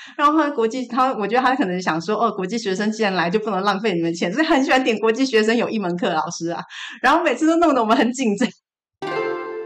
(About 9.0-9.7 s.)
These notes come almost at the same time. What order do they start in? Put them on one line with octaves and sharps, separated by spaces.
G4 F4 C5 A4